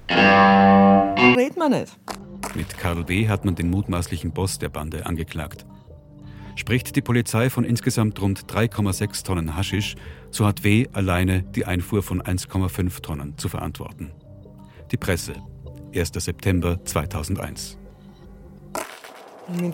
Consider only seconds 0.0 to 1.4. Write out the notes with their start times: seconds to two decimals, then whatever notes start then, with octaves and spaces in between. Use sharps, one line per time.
0.10 F2
0.16 G2
1.18 B2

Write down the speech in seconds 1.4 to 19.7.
redet man nicht. Mit Karl W. hat man den mutmaßlichen Boss der Bande angeklagt. Spricht die Polizei von insgesamt rund 3,6 Tonnen Haschisch, so hat W. alleine die Einfuhr von 1,5 Tonnen zu verantworten. Die Presse, 1. September 2001. Wenn